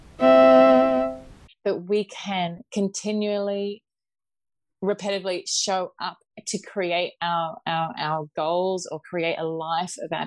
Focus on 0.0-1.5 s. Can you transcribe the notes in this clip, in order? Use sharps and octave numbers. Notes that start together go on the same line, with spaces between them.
C4 E5